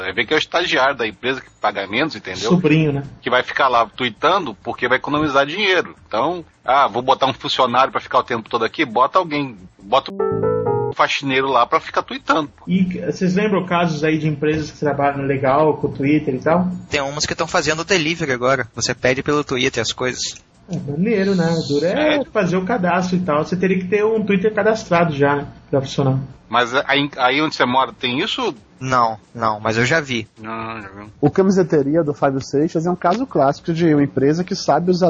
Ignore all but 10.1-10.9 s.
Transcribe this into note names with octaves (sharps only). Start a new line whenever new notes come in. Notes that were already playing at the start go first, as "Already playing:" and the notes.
Already playing: G3
G4 A4
A1
A4 B4
B2 G#4 A#4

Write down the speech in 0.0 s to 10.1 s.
Vai ver que é o estagiário da empresa que paga menos, entendeu? Sobrinho, né? Que vai ficar lá tweetando porque vai economizar dinheiro. Então, ah, vou botar um funcionário pra ficar o tempo todo aqui, bota alguém, bota